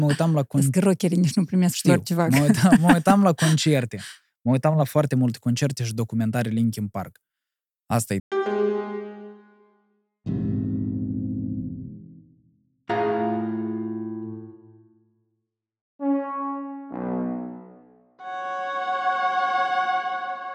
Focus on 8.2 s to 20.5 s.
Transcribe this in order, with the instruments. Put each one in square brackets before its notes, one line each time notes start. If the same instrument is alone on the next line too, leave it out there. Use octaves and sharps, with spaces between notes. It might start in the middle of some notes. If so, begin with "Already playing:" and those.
[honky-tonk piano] G4
G#3
[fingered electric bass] A#1 E2 G#2 C3
[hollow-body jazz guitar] A2 F4 G#4 F5 A#5
[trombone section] C#4
B1
[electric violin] C#5 F#5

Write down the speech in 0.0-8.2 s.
mă uitam la Că concerte. rockerii nici nu primesc Știu, flori ceva. mă uitam, mă uitam la concerte. Mă uitam la foarte multe concerte și documentare Linkin Park. Asta e